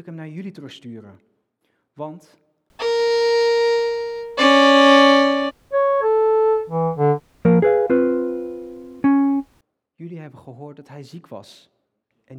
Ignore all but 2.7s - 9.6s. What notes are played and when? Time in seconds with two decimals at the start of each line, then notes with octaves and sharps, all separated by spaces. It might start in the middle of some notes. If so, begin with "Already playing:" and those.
2.80 A#4
4.38 C#4 D5
5.73 C#5
6.02 A4
6.70 E3
6.98 D3
7.45 F3 A#3 A#4
7.62 G#4 B4 F5
7.90 C4 F4 B4
9.04 C#4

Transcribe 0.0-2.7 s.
ik hem naar jullie terugsturen. Want